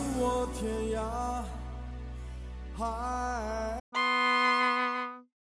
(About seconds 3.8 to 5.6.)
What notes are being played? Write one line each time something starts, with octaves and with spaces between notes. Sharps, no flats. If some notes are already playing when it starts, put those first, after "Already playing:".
B3 C6